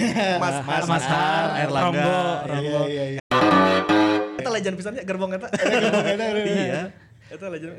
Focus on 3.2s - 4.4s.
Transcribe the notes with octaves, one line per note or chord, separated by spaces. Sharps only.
B2
G#2
F#2
G#2